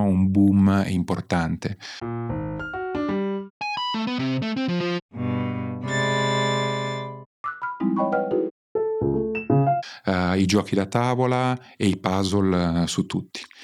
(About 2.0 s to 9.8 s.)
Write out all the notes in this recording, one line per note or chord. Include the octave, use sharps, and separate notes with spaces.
A#2
G#1
F6
F#4
D4
G3
G#5
B5
A3
B3
C3
A3
C4
F3
F3
G2 B2
C3 G#3 D5 B5 C6 A6
D6 E6 F#6
B5 F6
F3 G3 G#3 C4 D#4 E4
C#5 D#5 G5 B5 C#6
B4 C#5 D#5 F#5 G5 F6
D#4 E4 F#4 G#4 A4 B4
A4
C#2
A3
E7
C#3
F5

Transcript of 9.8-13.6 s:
Uh, I giochi da tavola e i puzzle uh, su tutti.